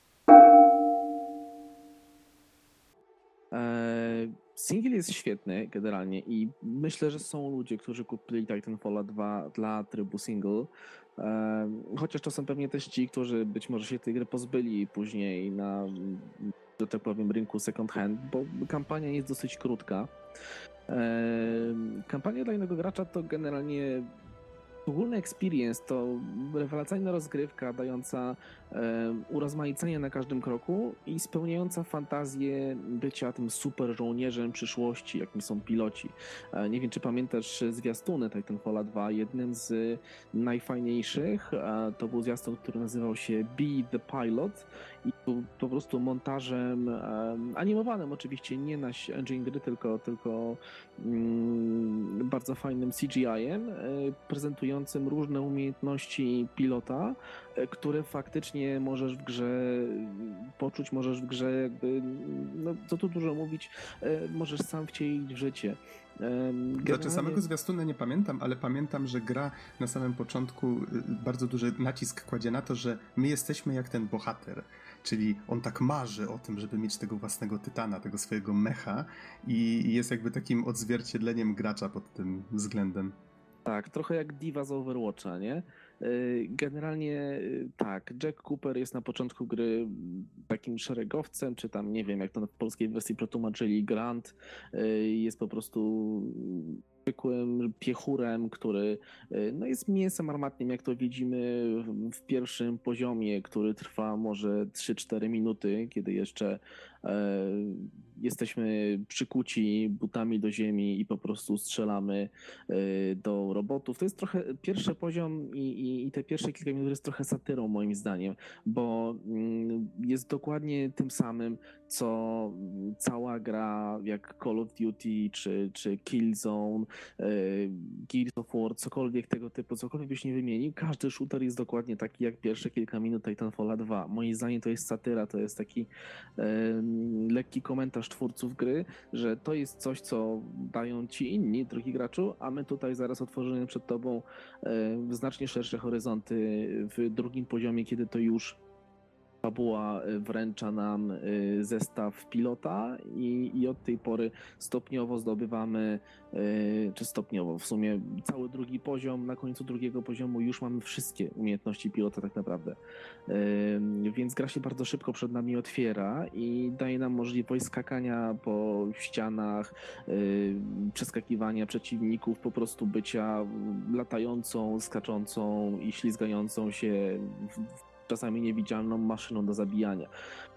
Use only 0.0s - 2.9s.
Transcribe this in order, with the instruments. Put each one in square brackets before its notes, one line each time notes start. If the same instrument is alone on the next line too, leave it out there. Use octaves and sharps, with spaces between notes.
[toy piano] C#4 D4 A#4 F5 G5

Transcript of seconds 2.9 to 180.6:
Eee, single jest świetny generalnie i myślę, że są ludzie, którzy kupili Titanfall 2 dla trybu single. Chociaż to są pewnie też ci, którzy być może się tej gry pozbyli później na, że tak powiem, rynku second hand, bo kampania jest dosyć krótka. Kampania dla innego gracza to generalnie Ogólny experience to rewelacyjna rozgrywka dająca e, urozmaicenie na każdym kroku i spełniająca fantazję bycia tym super żołnierzem przyszłości, jakim są piloci. E, nie wiem, czy pamiętasz zwiastuny Titanfalla 2. Jednym z najfajniejszych e, to był zwiastun, który nazywał się Be the Pilot i był po prostu montażem animowanym oczywiście, nie na engine gry, tylko, tylko mm, bardzo fajnym CGI-em, prezentującym różne umiejętności pilota, które faktycznie możesz w grze poczuć, możesz w grze jakby, no co tu dużo mówić, e, możesz sam wcielić w życie. Generalnie... Znaczy samego zwiastuna nie pamiętam, ale pamiętam, że gra na samym początku y, bardzo duży nacisk kładzie na to, że my jesteśmy jak ten bohater. Czyli on tak marzy o tym, żeby mieć tego własnego tytana, tego swojego mecha i jest jakby takim odzwierciedleniem gracza pod tym względem. Tak, trochę jak diva z Overwatcha, nie? Y, generalnie y, tak, Jack Cooper jest na początku gry takim szeregowcem, czy tam nie wiem, jak to w polskiej wersji przetłumaczyli, Grant. Y, jest po prostu zwykłym piechurem, który no jest mięsem armatnym, jak to widzimy w pierwszym poziomie, który trwa może 3-4 minuty, kiedy jeszcze jesteśmy przykuci butami do ziemi i po prostu strzelamy e, do robotów. To jest trochę pierwszy poziom i, i, i te pierwsze kilka minut jest trochę satyrą moim zdaniem, bo mm, jest dokładnie tym samym, co cała gra jak Call of Duty czy, czy Killzone, e, Gears of War, cokolwiek tego typu, cokolwiek byś nie wymienił, każdy shooter jest dokładnie taki jak pierwsze kilka minut Titanfalla 2. Moim zdaniem to jest satyra, to jest taki lekki komentarz twórców gry, że to jest coś, co dają ci inni, drugi graczu, a my tutaj zaraz otworzymy przed tobą znacznie szersze horyzonty w drugim poziomie, kiedy to już Fabuła y, wręcza nam y, zestaw pilota i, i od tej pory stopniowo zdobywamy, y, czy stopniowo, w sumie cały drugi poziom, na końcu drugiego poziomu już mamy wszystkie umiejętności pilota tak naprawdę. Więc gra się bardzo szybko przed nami otwiera i daje nam możliwość skakania po ścianach, przeskakiwania przeciwników, po prostu bycia latającą, skaczącą i ślizgającą się w czasami niewidzialną maszyną do zabijania.